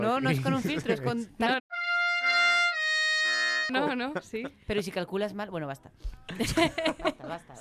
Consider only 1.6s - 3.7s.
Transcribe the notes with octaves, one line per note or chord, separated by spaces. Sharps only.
F5
C4 F#4 F5
D#5
C4 F4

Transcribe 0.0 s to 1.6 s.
No, no es con un filtro, es con No, talco.